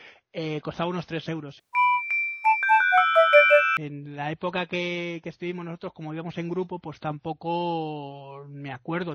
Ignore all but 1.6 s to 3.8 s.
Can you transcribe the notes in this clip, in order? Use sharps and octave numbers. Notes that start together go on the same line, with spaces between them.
B5 D7
D7
A5 D7
G6
A5
F#6
F#5
E6
E5 E6
D5 D7
D5 E7